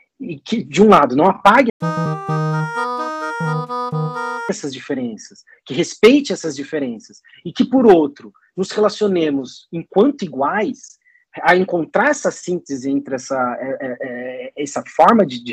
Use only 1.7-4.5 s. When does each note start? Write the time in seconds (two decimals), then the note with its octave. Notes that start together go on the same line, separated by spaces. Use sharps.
1.82 E3 D#4
1.97 E3
2.05 D#3 G4
2.28 D#3 D#4
2.53 A#4
2.76 B3
2.98 D#4
3.21 A#4
3.40 E3
3.45 D#3 B3
3.68 B3
3.92 D#3 B3
4.15 A#4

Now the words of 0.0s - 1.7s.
e que, de um lado, não apague